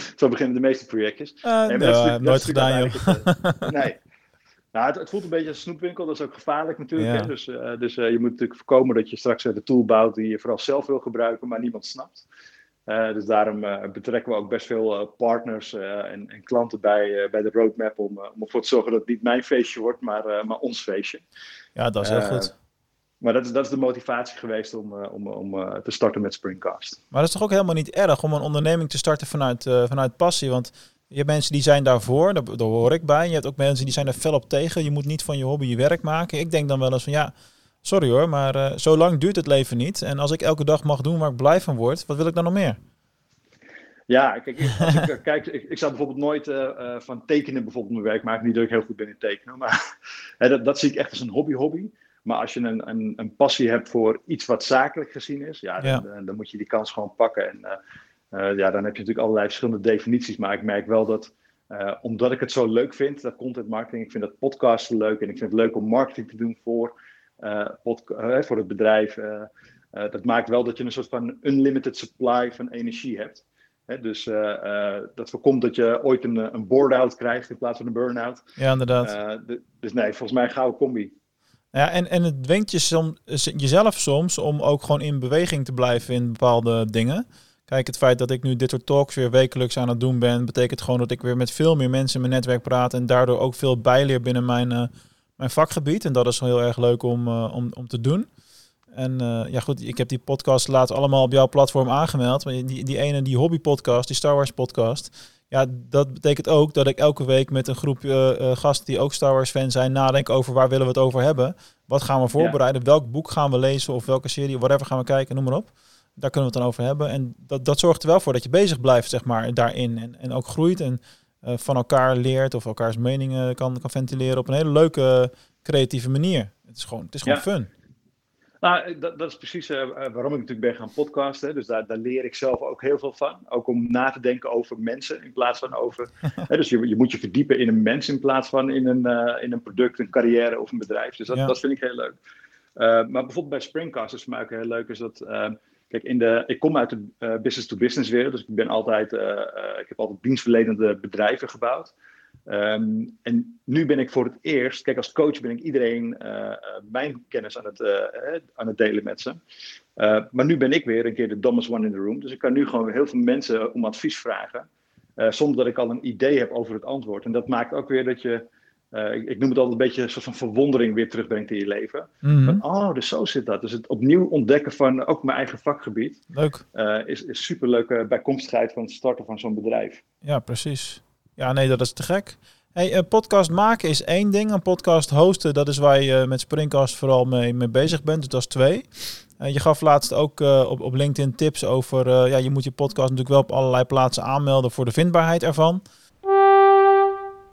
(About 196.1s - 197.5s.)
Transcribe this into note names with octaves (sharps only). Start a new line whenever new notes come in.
G4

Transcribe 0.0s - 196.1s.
zo beginnen de meeste projectjes. Uh, nee, nou, nooit gedaan, joh. nee, nou, het, het, voelt een beetje als een snoepwinkel, dat is ook gevaarlijk natuurlijk. Hè? Dus, uh, dus uh, je moet natuurlijk voorkomen dat je straks de tool bouwt die je vooral zelf wil gebruiken, maar niemand snapt. Uh, dus daarom betrekken we ook best veel partners en, en, klanten bij, bij de roadmap om, om ervoor te zorgen dat het niet mijn feestje wordt, maar, maar ons feestje. Ja, dat is heel goed. Maar dat is, dat is de motivatie geweest om, om, om te starten met Springcast. Maar dat is toch ook helemaal niet erg om een onderneming te starten vanuit, vanuit passie? Want je hebt mensen die zijn daarvoor, daar, daar hoor ik bij. Je hebt ook mensen die zijn er fel op tegen. Je moet niet van je hobby je werk maken. Ik denk dan wel eens van ja, sorry hoor, maar uh, zo lang duurt het leven niet. En als ik elke dag mag doen waar ik blij van word, wat wil ik dan nog meer? Ja, kijk, als ik, eh, kijk, ik, ik zou bijvoorbeeld nooit uh, van tekenen bijvoorbeeld mijn werk maken. Niet dat ik heel goed ben in tekenen, maar hè, dat, dat, zie ik echt als een hobby-hobby. Maar als je een, een, een, passie hebt voor iets wat zakelijk gezien is, ja, ja. Dan, dan, moet je die kans gewoon pakken. En uh, ja, dan heb je natuurlijk allerlei verschillende definities. Maar ik merk wel dat, uh, omdat ik het zo leuk vind, dat content marketing, ik vind dat podcasten leuk en ik vind het leuk om marketing te doen voor, uh, voor het bedrijf. dat maakt wel dat je een soort van unlimited supply van energie hebt. Hè, dus dat voorkomt dat je ooit een, een board-out krijgt in plaats van een burn-out. Ja, inderdaad. dus nee, volgens mij een gouden combi. Ja, en, en het dwingt je som, jezelf soms om ook gewoon in beweging te blijven in bepaalde dingen. Kijk, het feit dat ik nu dit soort talks weer wekelijks aan het doen ben, betekent gewoon dat ik weer met veel meer mensen in mijn netwerk praat en daardoor ook veel bijleer binnen mijn, uh, mijn vakgebied. En dat is heel erg leuk om, uh, om, om te doen. En uh, ja, goed, ik heb die podcast laat allemaal op jouw platform aangemeld. Maar die, die ene, die hobby podcast, die Star Wars podcast. Ja, dat betekent ook dat ik elke week met een groep gasten die ook Star Wars fan zijn, nadenk over waar willen we het over hebben. Wat gaan we voorbereiden? Welk boek gaan we lezen of welke serie, whatever gaan we kijken, noem maar op. Daar kunnen we het dan over hebben. En dat, dat zorgt er wel voor dat je bezig blijft, zeg maar, daarin. En, en ook groeit en uh, van elkaar leert of elkaars meningen kan, kan ventileren op een hele leuke, creatieve manier. Het is gewoon, het is gewoon fun. Nou, dat, dat is precies uh, waarom ik natuurlijk ben gaan podcasten. Dus daar, daar leer ik zelf ook heel veel van. Ook om na te denken over mensen in plaats van over. hè, dus je, je moet je verdiepen in een mens in plaats van in een, uh, in een product, een carrière of een bedrijf. Dus dat, ja. dat vind ik heel leuk. maar bijvoorbeeld bij Springcast is voor mij ook heel leuk is dat Kijk, in de, ik kom uit de business-to-business wereld, dus ik ben altijd, uh, uh, ik heb altijd dienstverlenende bedrijven gebouwd. Um, en nu ben ik voor het eerst, kijk, als coach ben ik iedereen mijn kennis aan het, aan het delen met ze. maar nu ben ik weer een keer de dumbest one in the room, dus ik kan nu gewoon heel veel mensen om advies vragen, zonder dat ik al een idee heb over het antwoord. En dat maakt ook weer dat je uh, ik, ik, noem het altijd een beetje een soort van verwondering weer terugbrengt in je leven. Mm van, oh, dus zo zit dat. Dus het opnieuw ontdekken van ook mijn eigen vakgebied. Leuk. Uh, is, is superleuke bijkomstigheid van het starten van zo'n bedrijf. Ja, precies. Ja, nee, dat is te gek. Hey, een podcast maken is één ding. Een podcast hosten, dat is waar je met Springcast vooral mee, mee bezig bent. Dus dat is twee. Uh, je gaf laatst ook op, op LinkedIn tips over... ja, je moet je podcast natuurlijk wel op allerlei plaatsen aanmelden voor de vindbaarheid ervan.